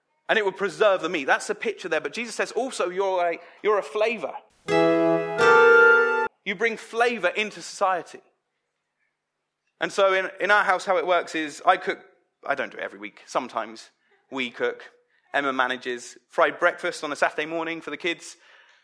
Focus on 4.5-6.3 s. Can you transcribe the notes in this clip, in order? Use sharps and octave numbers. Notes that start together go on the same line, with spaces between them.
E3 G#4 E5
B3 G4 A4 A#4 A5 F6